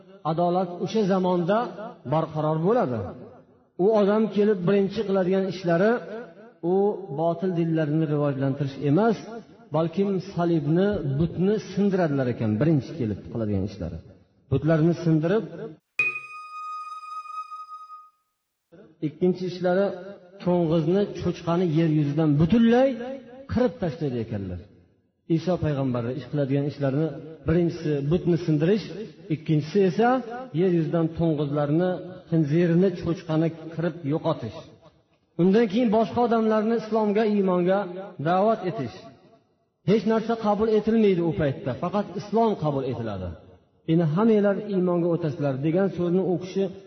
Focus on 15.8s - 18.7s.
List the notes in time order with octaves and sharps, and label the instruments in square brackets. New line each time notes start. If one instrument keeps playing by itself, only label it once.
[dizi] D#6 [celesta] D#7